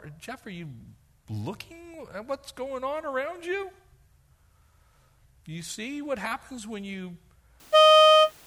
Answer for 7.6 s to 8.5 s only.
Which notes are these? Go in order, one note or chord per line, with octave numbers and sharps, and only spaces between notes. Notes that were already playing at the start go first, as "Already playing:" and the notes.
D#5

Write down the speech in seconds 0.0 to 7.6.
Jeff, are you looking at what's going on around you? You see what happens when you